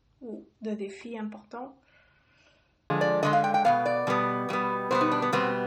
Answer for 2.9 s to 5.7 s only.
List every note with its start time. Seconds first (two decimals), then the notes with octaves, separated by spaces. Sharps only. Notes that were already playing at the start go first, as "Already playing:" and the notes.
Already playing: D3 F3 G#3
3.01 D5
3.23 D3 F3 G#3 D#5
3.33 F5
3.44 G5
3.54 G5
3.65 B2 G3 B3 F5
3.86 D5
4.07 B2 G3 B3
4.49 B2 G3 B3
4.91 B2 G3 B3 C5
5.01 D#4
5.12 D4
5.22 B3
5.33 B2 G3 B3 C4